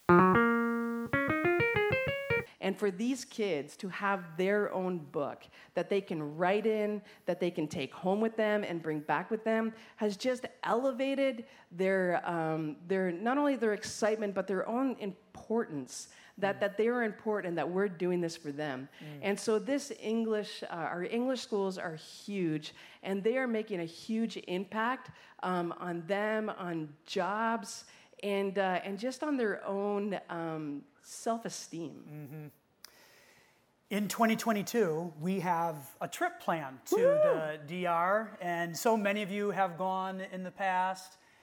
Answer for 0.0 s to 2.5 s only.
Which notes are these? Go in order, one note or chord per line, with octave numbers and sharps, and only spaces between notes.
F3
F#3
A#3
C#4
D#4
F4
A#4
G#4
C5
C#5
A#4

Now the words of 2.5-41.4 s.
And for these kids to have their own book that they can write in, that they can take home with them and bring back with them, has just elevated their, um, their not only their excitement, but their own importance that, that they are important that we're doing this for them. Mm. And so this English, uh, our English schools are huge, and they are making a huge impact um, on them, on jobs, and, uh, and just on their own um, self-esteem. Mm-hmm. In 2022, we have a trip planned to Woo! the DR, and so many of you have gone in the past.